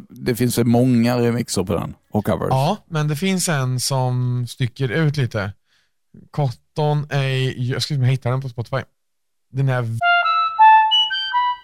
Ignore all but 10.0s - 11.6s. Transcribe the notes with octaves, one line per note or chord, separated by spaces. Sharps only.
F5
E6
A5
F#7
G6
B5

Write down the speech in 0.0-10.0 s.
det finns ju många remixer på den och covers. Ja, men det finns en som sticker ut lite. Cotton A, jag ska se om jag hittar den på Spotify. Den är